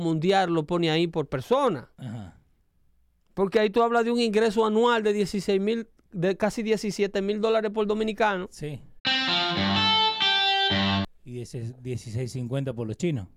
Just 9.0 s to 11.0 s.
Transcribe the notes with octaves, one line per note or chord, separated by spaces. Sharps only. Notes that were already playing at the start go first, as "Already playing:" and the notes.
C4
F3
G2
A4
G4
G2